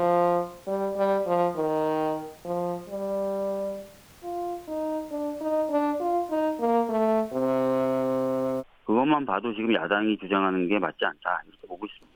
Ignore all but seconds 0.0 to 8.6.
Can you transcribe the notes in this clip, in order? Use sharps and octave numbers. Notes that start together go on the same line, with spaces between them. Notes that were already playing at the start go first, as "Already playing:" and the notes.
Already playing: F3
G3
G3
F3
D#3
F3
G3
F4
D#4
D4
D#4
D4
F4
D#4
A#3
A3
C3